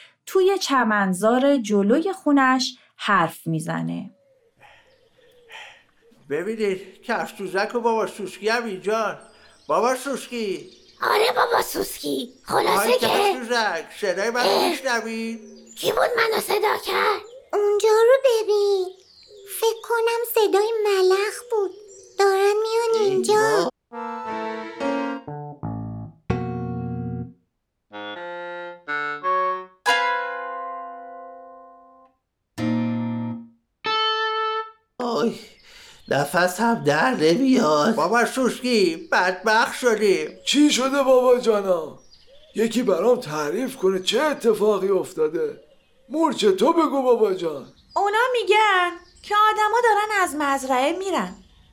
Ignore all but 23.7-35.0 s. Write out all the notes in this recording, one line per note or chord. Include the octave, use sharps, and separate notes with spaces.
A#3 B4 A5 E6
A3 E4 A4 A#4
A#3 C#4 C5 A#5 C6
D3
A1
F2 B2 A#3 F#4
G#2
F3
D3
F#3 C#5
C4 F4 B4 G#5
A#2 C4 D4 D#4
A4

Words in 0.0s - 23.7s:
توی چمنزار جلوی خونش حرف می‌زنه. ببینید کفش دوزک و بابا سوسکی هم اینجان بابا سوسکی آره بابا سوسکی. خلاصه که. صدای من میشنوید؟ کی بود منو صدا کرد؟ اونجا رو ببین. فکر کنم صدای ملخ بود. دارن میان ای اینجا.